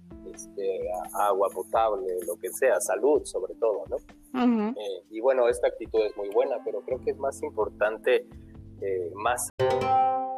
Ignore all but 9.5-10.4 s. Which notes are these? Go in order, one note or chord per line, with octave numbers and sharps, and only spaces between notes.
C3
B3
C4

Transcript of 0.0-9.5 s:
este, agua potable, lo que sea, salud sobre todo, ¿no? Uh-huh. eh, y bueno, esta actitud es muy buena, pero creo que es más importante, eh, más